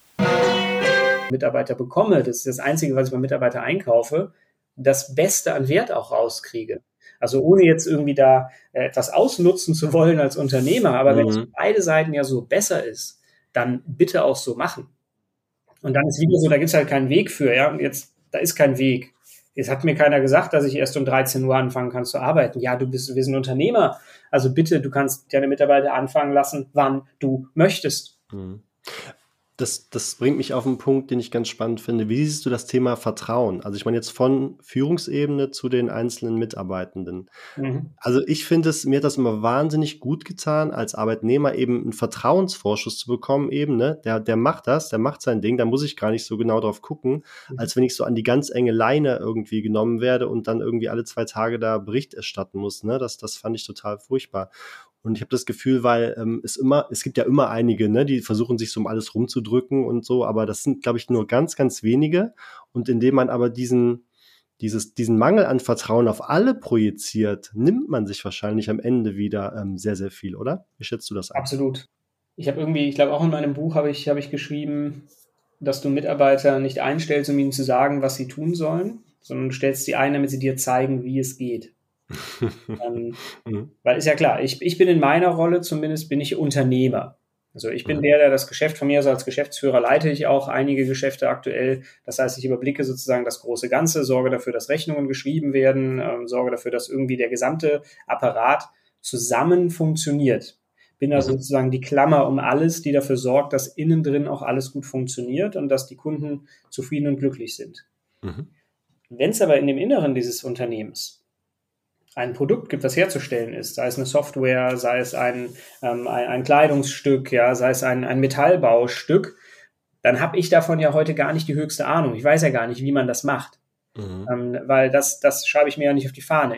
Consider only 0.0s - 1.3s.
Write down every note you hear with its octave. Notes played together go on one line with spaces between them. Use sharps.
A#2 F3 G3
F#4 B4
G4 G#4 C5